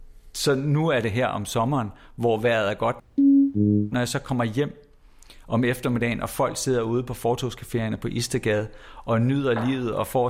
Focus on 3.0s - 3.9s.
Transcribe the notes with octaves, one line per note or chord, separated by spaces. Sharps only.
C#4
G#2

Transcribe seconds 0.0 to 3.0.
Så nu er det her om sommeren, hvor vejret er godt.